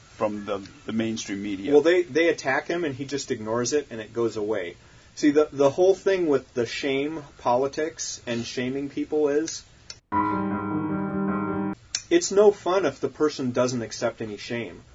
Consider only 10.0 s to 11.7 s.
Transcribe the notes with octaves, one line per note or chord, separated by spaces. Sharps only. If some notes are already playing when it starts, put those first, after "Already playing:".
G#2 B5
G3
G#2
D#3
G3
G3
G#2
G3